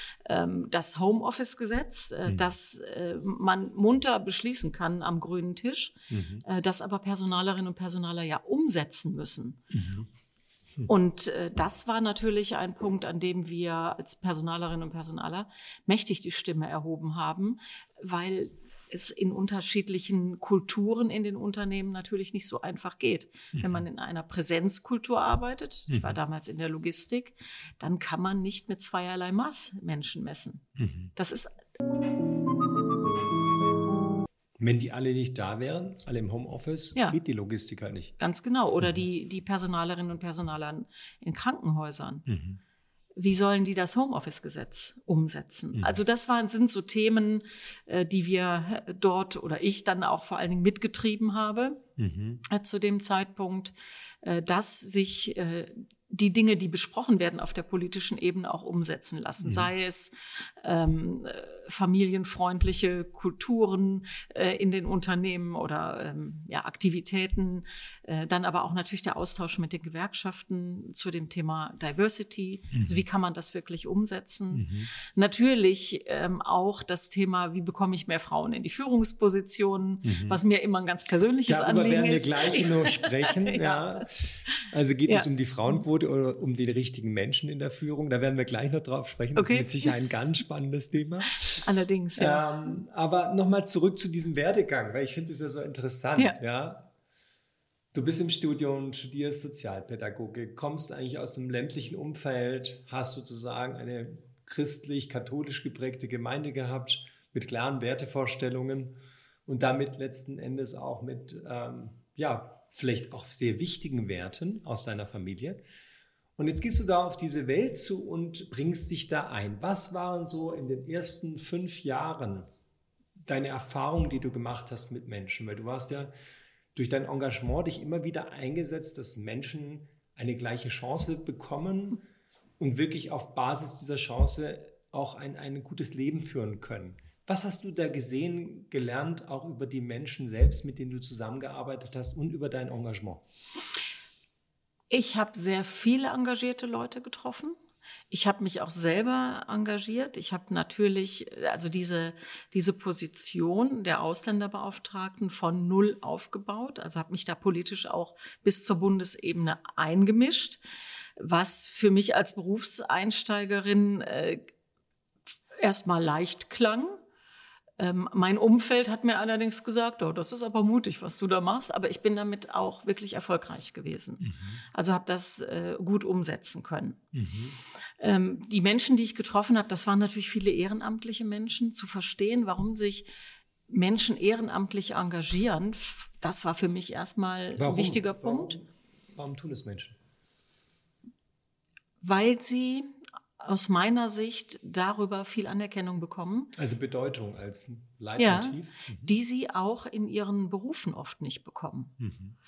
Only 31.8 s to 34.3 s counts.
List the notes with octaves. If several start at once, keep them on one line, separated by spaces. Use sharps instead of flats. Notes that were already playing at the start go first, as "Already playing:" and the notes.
Already playing: B2 C#4
D4
E3
C3 C6
D#6
A3 D#6
D6
G#2 C#6
E3
G#2
G3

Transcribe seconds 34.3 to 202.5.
Wenn die alle nicht da wären, alle im Homeoffice, Ja. geht die Logistik halt nicht. Ganz genau. Oder die, die Personalerinnen und Personaler in Krankenhäusern. Wie sollen die das Homeoffice-Gesetz umsetzen? Also das waren, sind so Themen, äh, die wir dort oder ich dann auch vor allen Dingen mitgetrieben habe äh, zu dem Zeitpunkt, äh, dass sich äh, die Dinge, die besprochen werden auf der politischen Ebene, auch umsetzen lassen. Sei es ähm, äh, familienfreundliche Kulturen äh, in den Unternehmen oder ähm, ja, Aktivitäten, äh, dann aber auch natürlich der Austausch mit den Gewerkschaften zu dem Thema Diversity. Also wie kann man das wirklich umsetzen? Natürlich ähm, auch das Thema, wie bekomme ich mehr Frauen in die Führungspositionen, was mir immer ein ganz persönliches Darüber Anliegen werden wir ist. gleich noch sprechen. Ja. ja. Also geht es Ja. um die Frauenquote oder um die richtigen Menschen in der Führung? Da werden wir gleich noch drauf sprechen. Das Okay. ist mit Sicherheit ein ganz spannendes Thema. Allerdings, ja. Ähm, aber nochmal zurück zu diesem Werdegang, weil ich finde es ja so interessant. Ja. Ja. Du bist im Studium, studierst Sozialpädagogik, kommst eigentlich aus einem ländlichen Umfeld, hast sozusagen eine christlich-katholisch geprägte Gemeinde gehabt mit klaren Wertevorstellungen und damit letzten Endes auch mit, ähm, ja, vielleicht auch sehr wichtigen Werten aus deiner Familie. Und jetzt gehst du da auf diese Welt zu und bringst dich da ein. Was waren so in den ersten fünf Jahren deine Erfahrungen, die du gemacht hast mit Menschen? Weil du warst ja durch dein Engagement dich immer wieder eingesetzt, dass Menschen eine gleiche Chance bekommen und wirklich auf Basis dieser Chance auch ein, ein gutes Leben führen können. Was hast du da gesehen, gelernt, auch über die Menschen selbst, mit denen du zusammengearbeitet hast und über dein Engagement? Ich habe sehr viele engagierte Leute getroffen. Ich habe mich auch selber engagiert. Ich habe natürlich also diese diese Position der Ausländerbeauftragten von null aufgebaut. Also habe mich da politisch auch bis zur Bundesebene eingemischt, was für mich als Berufseinsteigerin äh, erstmal leicht klang. Ähm, mein Umfeld hat mir allerdings gesagt, oh, das ist aber mutig, was du da machst. Aber ich bin damit auch wirklich erfolgreich gewesen. Also habe das äh, gut umsetzen können. Ähm, die Menschen, die ich getroffen habe, das waren natürlich viele ehrenamtliche Menschen. Zu verstehen, warum sich Menschen ehrenamtlich engagieren, das war für mich erstmal ein wichtiger Punkt. Warum, warum tun es Menschen? weil sie aus meiner Sicht darüber viel Anerkennung bekommen, Also Bedeutung als ja, Leitmotiv. die sie auch in ihren Berufen oft nicht bekommen.